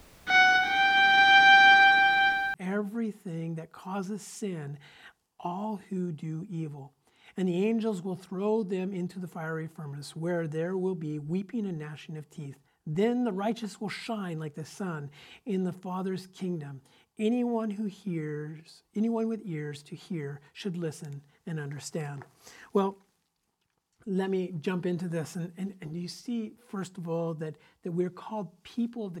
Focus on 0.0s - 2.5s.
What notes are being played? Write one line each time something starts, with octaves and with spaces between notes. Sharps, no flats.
F#5
G5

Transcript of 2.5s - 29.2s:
everything that causes sin, all who do evil. And the angels will throw them into the fiery furnace, where there will be weeping and gnashing of teeth. Then the righteous will shine like the sun in the Father's kingdom. Anyone who hears, anyone with ears to hear, should listen and understand. Well, let me jump into this. And, and, and you see, first of all, that, that we're called people of the